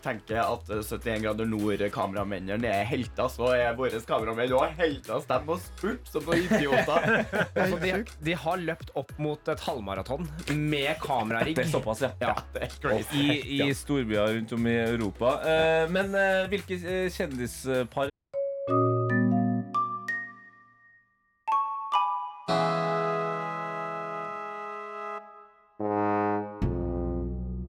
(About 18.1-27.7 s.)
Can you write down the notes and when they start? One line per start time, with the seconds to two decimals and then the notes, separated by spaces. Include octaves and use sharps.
18.34 C#5
18.67 A#2 C#4 F#4 D#5 D6 D#6
19.10 G3 B3 A6
19.31 F5
19.75 D6
20.08 A#6
21.48 A5 C#6
21.92 G#5 B5 D6
22.48 C#3 E3 G#3 B3 G#4 E5
25.80 G#2
26.62 B1 F2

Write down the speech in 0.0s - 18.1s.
tenker at eh, 71 grader nord-kameramennene er helter, så er våre kameramenn òg helter. Så de må spurt som noen idioter. Altså, de, de har løpt opp mot et halvmaraton med kamerarigg. Det er såpass, ja. Ja. Det er crazy. I, i storbyer rundt om i Europa. Uh, men uh, hvilke eh, kjendispar